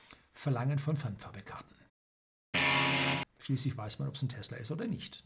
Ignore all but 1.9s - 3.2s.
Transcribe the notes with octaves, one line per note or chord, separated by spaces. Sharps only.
F2 C#3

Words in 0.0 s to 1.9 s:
verlangen von Fremdfabrikaten.